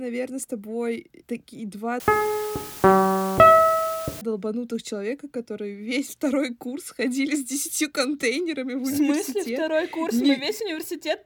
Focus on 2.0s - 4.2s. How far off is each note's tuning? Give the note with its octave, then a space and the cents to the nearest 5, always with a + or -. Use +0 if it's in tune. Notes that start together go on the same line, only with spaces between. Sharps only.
G#4 +35
G3 -45
E5 -30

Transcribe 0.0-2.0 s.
наверное, с тобой такие два